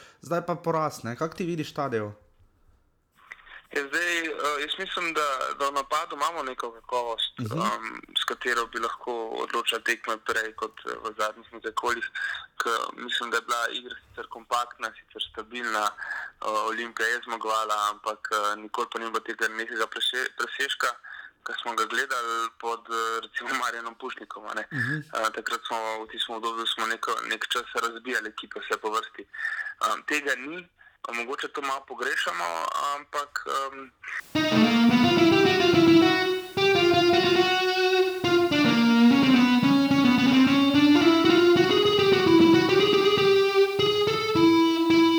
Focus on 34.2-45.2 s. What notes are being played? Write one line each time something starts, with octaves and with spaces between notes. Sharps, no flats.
D#4
A3
A#3
B3
F4
E4
G4
F#4
F4
E4
E4
F#4
G4
F4
F4
F#4
F4
F#4
F4
D4
A#3
C#4
C4
B3
C#4
C#4
B3
B3
C#4
C4
C#4
D4
F4
E4
F#4
F4
F#4
G#4
G#4
G4
F#4
E4
E4
F#4
G4
G#4
G4
G#4
G4
G#4
A4
E4
E4